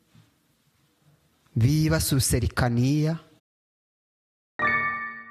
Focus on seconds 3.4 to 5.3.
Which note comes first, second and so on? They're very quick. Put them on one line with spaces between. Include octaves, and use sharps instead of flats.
A#6 D6 A6 C#7